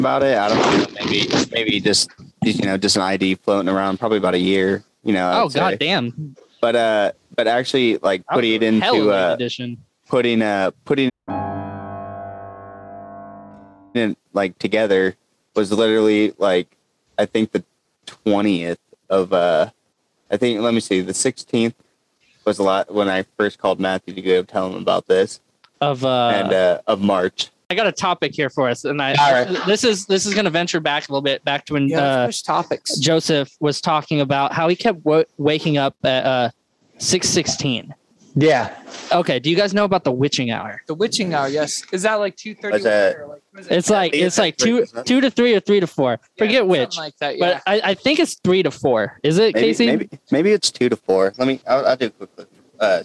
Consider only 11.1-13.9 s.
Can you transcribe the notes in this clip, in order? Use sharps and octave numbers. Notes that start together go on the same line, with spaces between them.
G#1 G2 G3 G5 G#5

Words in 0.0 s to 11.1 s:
about it, I don't know. Maybe, maybe just you know, just an ID floating around. Probably about a year. You know. I oh god damn! But uh, but actually, like putting it a hell of into uh, edition. putting uh, putting